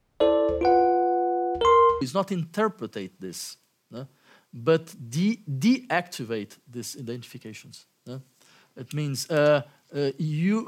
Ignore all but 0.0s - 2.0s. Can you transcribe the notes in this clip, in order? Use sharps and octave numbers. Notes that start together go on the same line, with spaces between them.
E4 A4 C5 D5
F4 B4 F#5
A#4 C6